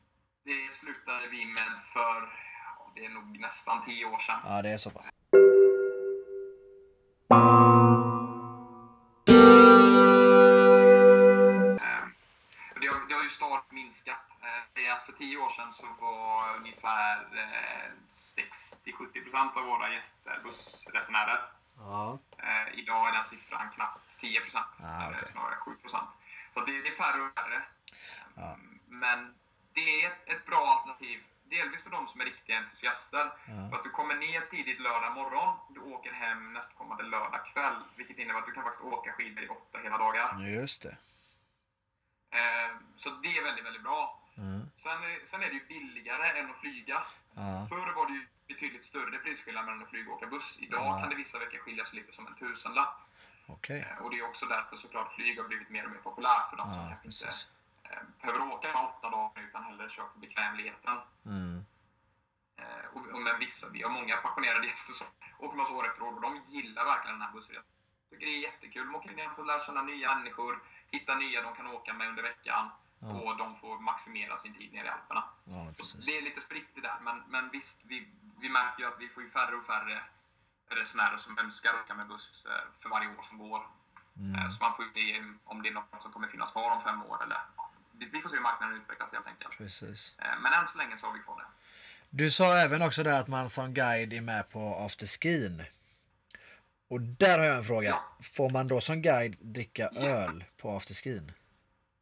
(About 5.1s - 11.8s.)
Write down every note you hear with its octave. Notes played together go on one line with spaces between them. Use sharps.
G4 B4
A#2 B3
G3 B3 A4 A#4
B4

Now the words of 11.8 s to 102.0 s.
Ehm, Det har, det har ju stadigt minskat. Eh, Det är att för 10 år sedan så var ungefär eh, 60-70% av våra gäster bussresenärer. Ja. Eh, idag är den siffran knappt 10 procent. Ah, okej. snarare 7 procent. Så det, det är färre och färre. Ja. Men det är ett, ett bra alternativ. Delvis för de som är riktiga entusiaster. Ja. För att du kommer ner tidigt lördag morgon. Du åker hem nästkommande lördag kväll. Vilket innebär att du kan faktiskt åka skidor i åtta hela dagar. Just det. Eh, så det är väldigt, väldigt bra. Mm. Sen är, sen är det ju billigare än att flyga. Ja. Förr var det ju betydligt större prisskillnad mellan att flyga och åka buss. Idag Ja. kan det vissa veckor skilja sig lite som en tusenlapp. Okej. Eh, Och det är också därför såklart flyg har blivit mer och mer populärt för de som kanske inte eh, behöver åka med åtta dagar utan hellre kör på bekvämligheten. Mm. Eh, Och, och med vissa, vi har många passionerade gäster som åker med oss år efter år och de gillar verkligen den här bussresan. Tycker det är jättekul. De åker ner och får lära känna nya människor, hitta nya de kan åka med under veckan Ja. och de får maximera sin tid nere i Alperna. Ja, det är lite spritt det där, men, men visst, vi, vi märker ju att vi får ju färre och färre resenärer som önskar åka med buss eh, för varje år som går. Mm. Eh, Så man får ju se om det är något som kommer finnas kvar om fem år. Eller, vi får se hur marknaden utvecklas helt enkelt. Precis. Eh, Men än så länge så har vi kvar det. Du sa även också där att man som guide är med på afterskin. Och där har jag en fråga. Ja. Får man då som guide dricka öl på afterskin?